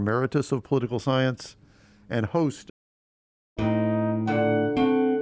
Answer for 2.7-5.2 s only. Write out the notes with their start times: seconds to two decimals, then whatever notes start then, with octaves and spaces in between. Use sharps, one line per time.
3.59 A2 C4 D#4 G4 B4
4.27 A#2 D3 A#3 F#5
4.77 A3 C4 F#5